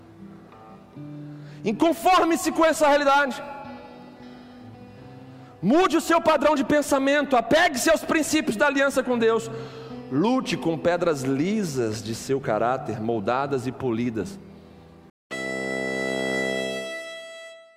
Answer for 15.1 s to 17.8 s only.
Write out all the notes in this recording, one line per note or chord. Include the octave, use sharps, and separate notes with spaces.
C2 E5